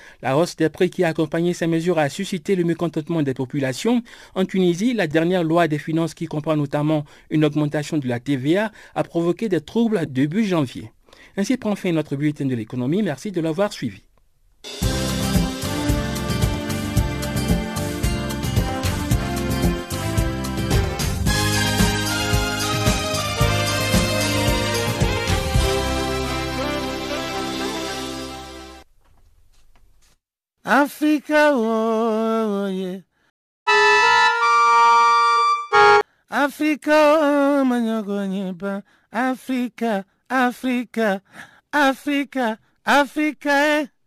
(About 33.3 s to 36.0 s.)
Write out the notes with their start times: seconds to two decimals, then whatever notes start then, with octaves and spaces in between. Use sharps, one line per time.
33.68 G#4 A5 B5 E6
34.02 A#4 A#5
34.42 D6
35.73 G#4 A#4 C#6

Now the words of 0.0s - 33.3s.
La hausse des prix qui a accompagné ces mesures a suscité le mécontentement des populations. En Tunisie, la dernière loi des finances qui comprend notamment une augmentation de la TVA a provoqué des troubles début janvier. Ainsi prend fin notre bulletin de l'économie. Merci de l'avoir suivi. Africa oye,